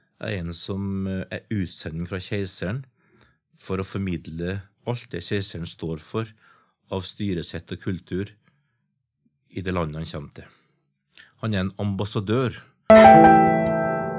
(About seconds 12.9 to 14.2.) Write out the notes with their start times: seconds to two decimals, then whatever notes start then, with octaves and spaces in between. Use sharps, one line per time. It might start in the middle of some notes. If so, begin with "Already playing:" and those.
Already playing: A3 E5
13.04 G5
13.14 E3
13.24 G5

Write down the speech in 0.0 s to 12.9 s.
er en som er utsending fra keiseren for å formidle alt det keiseren står for av styresett og kultur i det landet han kommer til. Han er en ambassadør,